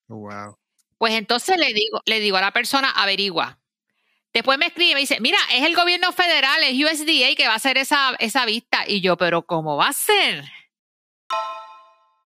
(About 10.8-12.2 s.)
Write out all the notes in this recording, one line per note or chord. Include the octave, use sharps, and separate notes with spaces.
E5 A5 C6 E6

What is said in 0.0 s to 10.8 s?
Wow. Pues entonces le digo, le digo a la persona, averigua. Después me escribe y me dice, mira, es el gobierno federal, es USDA que va a hacer esa, esa vista. Y yo, pero ¿cómo va a ser?